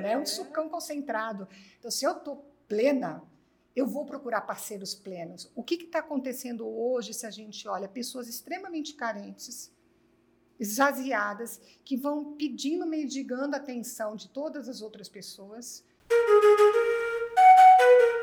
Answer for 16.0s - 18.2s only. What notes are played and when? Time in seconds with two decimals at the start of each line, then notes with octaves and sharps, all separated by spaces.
16.10 A#4
16.27 G#4
16.42 G#4
16.58 G#4
16.74 A#4
17.37 F#5
17.57 F#5
17.79 B4
17.99 A#4